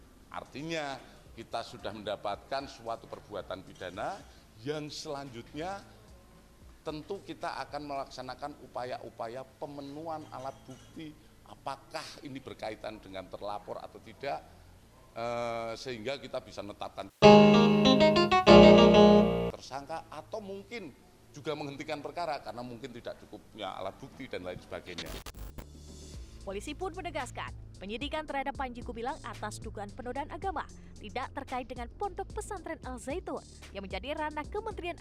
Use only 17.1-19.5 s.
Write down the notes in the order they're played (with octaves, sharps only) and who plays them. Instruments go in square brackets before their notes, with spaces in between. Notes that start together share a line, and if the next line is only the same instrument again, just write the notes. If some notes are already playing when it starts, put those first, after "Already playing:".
[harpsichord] D#2 D#3 G#3 G#4
A#3
C4
D#4
F4
F#4
A#1 A#2 F3 G#3 F4
D#4
A#3
G#3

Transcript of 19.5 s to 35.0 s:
tersangka atau mungkin juga menghentikan perkara karena mungkin tidak cukupnya alat bukti dan lain sebagainya. Polisi pun menegaskan, penyidikan terhadap Panji Gumilang atas dugaan penodaan agama tidak terkait dengan Pondok Pesantren Al Zaitun yang menjadi ranah Kementerian